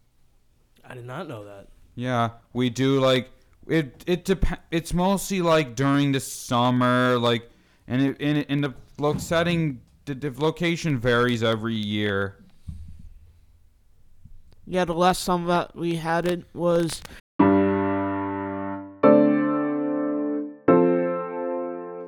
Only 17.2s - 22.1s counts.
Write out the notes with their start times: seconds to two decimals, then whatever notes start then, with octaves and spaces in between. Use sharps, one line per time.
17.39 G2 G3 D4
19.03 D3 A3 C4 A4 D5
20.68 F3 C4 A4 C5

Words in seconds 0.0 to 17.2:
I did not know that. Yeah, we do like it. It dep- It's mostly like during the summer, like, and it, in in the lo- setting, the, the location varies every year. Yeah, the last time that we had it was